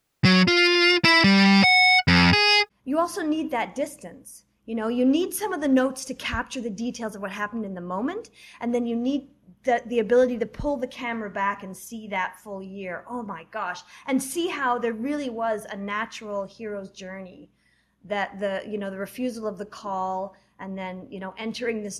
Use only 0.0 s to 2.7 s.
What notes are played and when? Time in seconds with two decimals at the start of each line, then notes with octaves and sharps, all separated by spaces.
0.25 F#3
0.48 F4
1.05 E4
1.24 G3
1.64 F#5
2.08 F2
2.33 G#4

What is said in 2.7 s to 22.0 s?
you also need that distance. You know, you need some of the notes to capture the details of what happened in the moment. And then you need the, the ability to pull the camera back and see that full year. Oh my gosh. And see how there really was a natural hero's journey that the you know the refusal of the call and then you know entering this